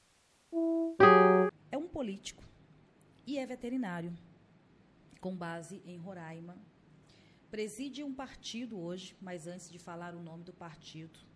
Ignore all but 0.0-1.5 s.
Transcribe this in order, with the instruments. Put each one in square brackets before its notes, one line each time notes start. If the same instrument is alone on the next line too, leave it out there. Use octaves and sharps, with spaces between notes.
[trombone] E4
[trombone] F#3 [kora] G4 G#4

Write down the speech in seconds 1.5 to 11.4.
É um político e é veterinário, com base em Roraima. Preside um partido hoje, mas antes de falar o nome do partido,